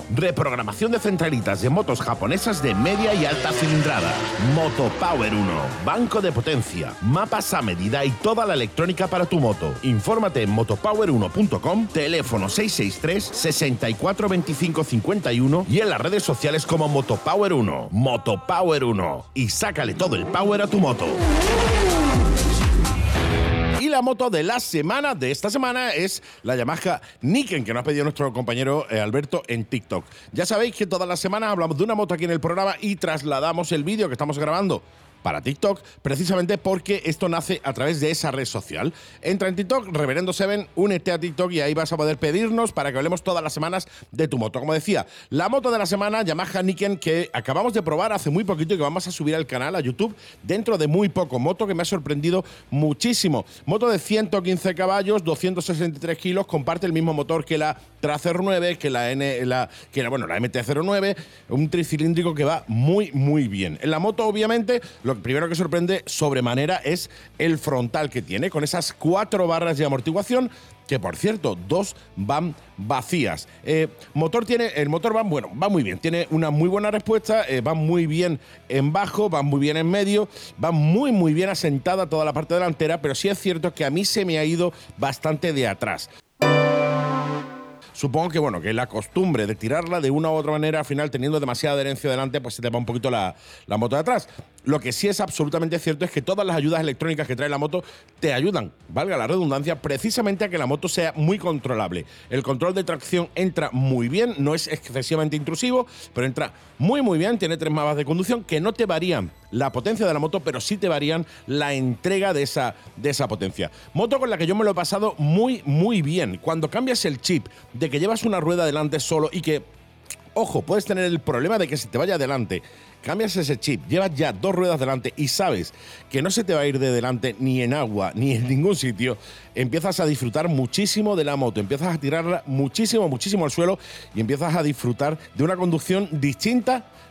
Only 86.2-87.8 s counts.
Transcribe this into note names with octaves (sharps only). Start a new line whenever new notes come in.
D3 C4 F#4 B4 D5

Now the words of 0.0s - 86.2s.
Reprogramación de centralitas de motos japonesas de media y alta cilindrada. Motopower 1. Banco de potencia, mapas a medida y toda la electrónica para tu moto. Infórmate en motopower1.com, teléfono 663 64 25 51 y en las redes sociales como Motopower 1. Motopower 1. Y sácale todo el power a tu moto. Y la moto de la semana, de esta semana, es la Yamaha Niken, que nos ha pedido nuestro compañero eh, Alberto en TikTok. Ya sabéis que todas las semanas hablamos de una moto aquí en el programa y trasladamos el vídeo que estamos grabando para TikTok, precisamente porque esto nace a través de esa red social. Entra en TikTok, Reverendo Seven, únete a TikTok y ahí vas a poder pedirnos para que hablemos todas las semanas de tu moto. Como decía, la moto de la semana, Yamaha Niken, que acabamos de probar hace muy poquito y que vamos a subir al canal, a YouTube, dentro de muy poco. Moto que me ha sorprendido muchísimo. Moto de 115 caballos, 263 kilos, comparte el mismo motor que la Tracer 9, que la N, la, que la, bueno, la MT-09, un tricilíndrico que va muy, muy bien. En la moto, obviamente, lo primero que sorprende sobremanera es el frontal que tiene, con esas cuatro barras de amortiguación que por cierto, dos van vacías. Eh, motor tiene, el motor va, bueno, va muy bien, tiene una muy buena respuesta, eh, va muy bien en bajo, va muy bien en medio, va muy muy bien asentada toda la parte delantera, pero sí es cierto que a mí se me ha ido bastante de atrás.